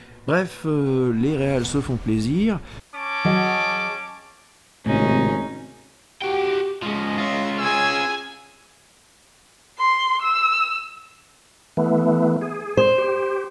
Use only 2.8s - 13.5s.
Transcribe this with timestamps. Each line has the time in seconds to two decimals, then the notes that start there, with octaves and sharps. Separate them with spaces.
2.94 C#4 A5 D6
3.25 F#3 G#4 D#5
4.86 G#1 A2 C3 C#4 D#4
6.22 F#4 G4 G5
6.82 F3 G#3 C#4 D#5
7.18 C#4 F4 E5
7.59 G#4 G#5 E6
9.78 C6
10.22 E6
11.77 E3 A3 B3
12.41 G#4
12.77 C5
12.98 G4